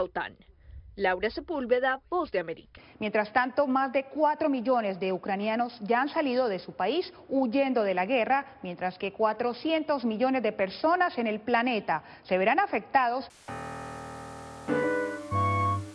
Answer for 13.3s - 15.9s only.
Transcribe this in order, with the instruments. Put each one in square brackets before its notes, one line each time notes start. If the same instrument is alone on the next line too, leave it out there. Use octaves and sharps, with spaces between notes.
[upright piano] D#1
[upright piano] F#2 D3 A#3 [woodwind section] G#3 B4
[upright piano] G#2 D4
[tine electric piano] G2 [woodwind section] E3 A#3 C#6